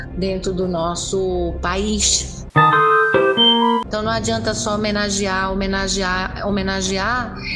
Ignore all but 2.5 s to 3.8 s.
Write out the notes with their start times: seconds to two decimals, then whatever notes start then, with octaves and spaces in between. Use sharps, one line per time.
2.56 D#3 A5 D#6
2.73 A4 C6 D#6 G6
2.90 G6
3.14 E4 G4 C5
3.37 A#3 G7
3.61 B5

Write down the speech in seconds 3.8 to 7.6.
Então não adianta só homenagear, homenagear, homenagear